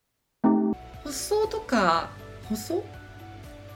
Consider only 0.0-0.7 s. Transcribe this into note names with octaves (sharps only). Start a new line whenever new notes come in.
A3 C4 D#4 G4